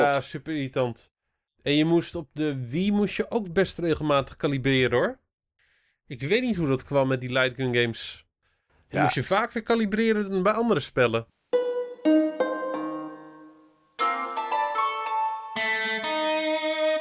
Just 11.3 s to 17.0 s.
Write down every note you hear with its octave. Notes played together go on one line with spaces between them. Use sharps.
B4
D#4
C5
D#3
A#3 C4 F4 G#5
E5 A5
D5 A5 B5
A4 C#6
A5
A3
D#4